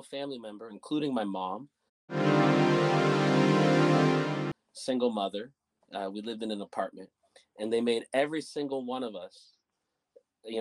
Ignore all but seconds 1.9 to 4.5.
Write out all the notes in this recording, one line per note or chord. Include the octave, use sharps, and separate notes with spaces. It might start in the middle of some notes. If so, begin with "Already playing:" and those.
D3 D#3 G3 C4 F4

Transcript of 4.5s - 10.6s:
single mother. Uh, we lived in an apartment, and they made every single one of us, you